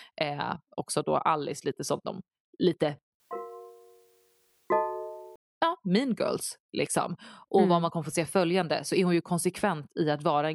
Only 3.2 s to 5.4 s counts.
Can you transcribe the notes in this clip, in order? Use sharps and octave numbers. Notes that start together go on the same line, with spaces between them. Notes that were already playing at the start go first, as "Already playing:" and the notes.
F#4 A#4 F5 C6
F#4 A4 D#5 A5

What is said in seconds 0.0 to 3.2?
eh, också då Alice lite som de lite